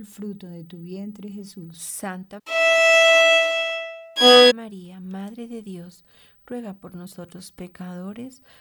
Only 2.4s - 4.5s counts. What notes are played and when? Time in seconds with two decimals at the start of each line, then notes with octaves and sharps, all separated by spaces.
2.51 E5
4.18 B3 G#6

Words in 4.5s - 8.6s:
María, Madre de Dios, ruega por nosotros pecadores,